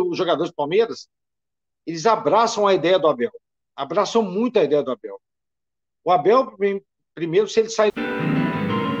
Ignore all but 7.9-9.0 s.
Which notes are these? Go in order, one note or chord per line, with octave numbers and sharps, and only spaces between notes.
A#3 B3 D4 G4 A4 B4
D#3 F3 F#3 G#3 B3 C4
D#3 E3 F#3 G3 C#4 E4
E2 G#2 A3 B3
A#2 D3 A#4 C6
A3 C#4